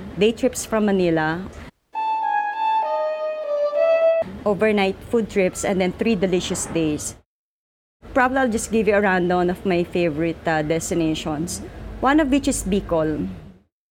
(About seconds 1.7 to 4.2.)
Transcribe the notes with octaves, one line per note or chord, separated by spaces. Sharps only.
A5
G#5
A5
D#5
D5
E5